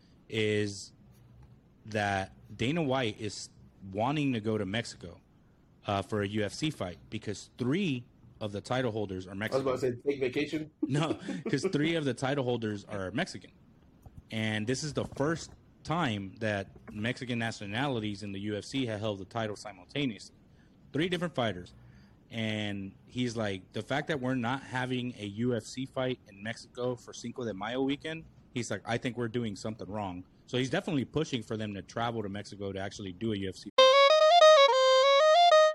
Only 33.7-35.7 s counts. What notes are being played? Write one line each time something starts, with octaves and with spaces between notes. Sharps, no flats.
C5
C#5
D#5
D#5
F5
D#5
C#5
A#4
C5
C#5
D#5
F5
D#5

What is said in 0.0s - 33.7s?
is that Dana White is wanting to go to Mexico uh, for a UFC fight because three of the title holders are I was Mexican. about to say take vacation. No, because three of the title holders are Mexican, and this is the first time that Mexican nationalities in the UFC have held the title simultaneously. Three different fighters, and he's like the fact that we're not having a UFC fight in Mexico for Cinco de Mayo weekend. He's like, I think we're doing something wrong. So he's definitely pushing for them to travel to Mexico to actually do a UFC